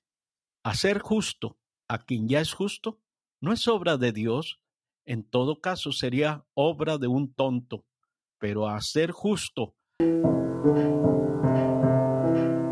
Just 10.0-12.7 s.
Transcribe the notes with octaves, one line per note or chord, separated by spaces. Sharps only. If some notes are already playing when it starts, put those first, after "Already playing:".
Already playing: E3
F1
D3
F1
C3
C3
E3